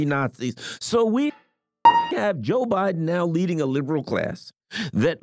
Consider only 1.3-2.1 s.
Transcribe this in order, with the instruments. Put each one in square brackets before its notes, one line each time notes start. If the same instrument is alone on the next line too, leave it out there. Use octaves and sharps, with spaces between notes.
[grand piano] A#5